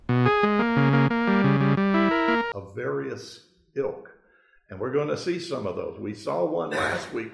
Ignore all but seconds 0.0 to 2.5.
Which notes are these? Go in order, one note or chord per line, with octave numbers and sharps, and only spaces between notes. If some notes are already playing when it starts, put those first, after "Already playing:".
B2
G#4
G#3
A#3
C#3
A#3
A#3
G3
C#3
G3
G3
E4
A#4
A#3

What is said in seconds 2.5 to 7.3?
of various ilk. And we're going to see some of those. We saw one last week,